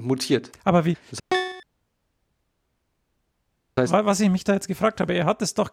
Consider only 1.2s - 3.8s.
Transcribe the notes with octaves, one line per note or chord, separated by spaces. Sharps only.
F#4 A6